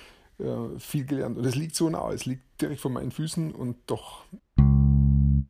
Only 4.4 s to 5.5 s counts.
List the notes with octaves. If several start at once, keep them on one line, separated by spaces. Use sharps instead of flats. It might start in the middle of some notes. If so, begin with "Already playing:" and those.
C#2